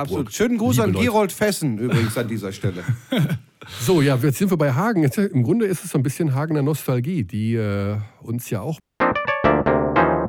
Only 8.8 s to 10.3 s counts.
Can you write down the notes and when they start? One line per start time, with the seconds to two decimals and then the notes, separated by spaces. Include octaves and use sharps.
9.00 F3 A#3 C4 D4 D#4
9.16 D5
9.27 C#5 D5 A5
9.44 D2 F3 A#3 D5 E5
9.66 D2 C3 A#3
9.96 D#2 E3 F3 C#4 D#4 C5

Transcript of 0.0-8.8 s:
Absolut. Schönen Gruß an Gerold Fessen übrigens an dieser Stelle. so, ja, jetzt sind wir bei Hagen. Jetzt, Im Grunde ist es so ein bisschen Hagener Nostalgie, die äh, uns ja auch